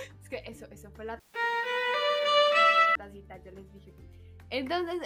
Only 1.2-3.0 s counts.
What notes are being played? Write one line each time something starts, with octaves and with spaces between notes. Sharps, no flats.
A#4
B4
D5
D5
E5